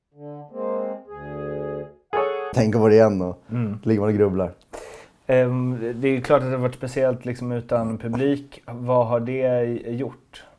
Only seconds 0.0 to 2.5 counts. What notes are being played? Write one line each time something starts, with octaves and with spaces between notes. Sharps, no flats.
D3
G#3 A#3 C4
D2 G#4
G#4 A4 C#5 F#5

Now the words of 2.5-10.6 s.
tänka på det igen och Mm. ligger man och grubblar. Ehm, det är klart att det har varit speciellt liksom utan publik. Vad har det gjort?